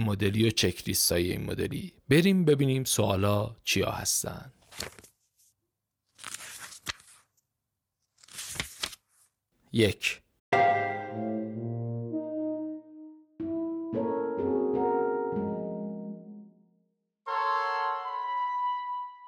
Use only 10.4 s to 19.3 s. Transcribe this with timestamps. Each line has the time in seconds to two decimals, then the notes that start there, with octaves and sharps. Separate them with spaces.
10.53 G#2 G4 C5 F5
11.12 A2
11.53 A#2
12.12 D#4
13.40 E4
13.93 A#3 C#4 A4 A#4 C#5
14.37 C4 F#4 G#4
14.74 C#4 A#4 F#5
15.32 F3 G#3
17.28 A4 A#4 C#5 F#5 C6
18.05 B5